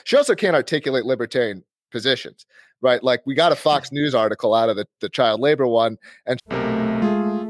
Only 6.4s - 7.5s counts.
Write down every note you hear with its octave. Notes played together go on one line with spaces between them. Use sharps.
B1 C3 A3 A#4
G#3 F4 G#4